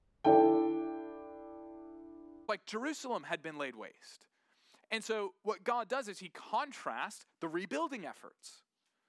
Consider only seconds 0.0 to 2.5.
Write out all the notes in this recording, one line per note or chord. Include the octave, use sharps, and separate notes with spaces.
D4 E4 A4 G5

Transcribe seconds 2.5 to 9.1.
like Jerusalem had been laid waste. And so, what God does is He contrasts the rebuilding efforts.